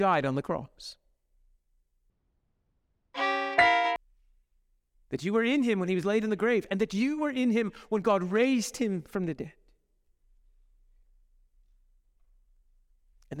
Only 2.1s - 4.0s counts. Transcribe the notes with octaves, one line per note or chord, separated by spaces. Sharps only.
C#4 G4
E4 A#4 F5 B6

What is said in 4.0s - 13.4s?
That you were in him when he was laid in the grave, and that you were in him when God raised him from the dead. And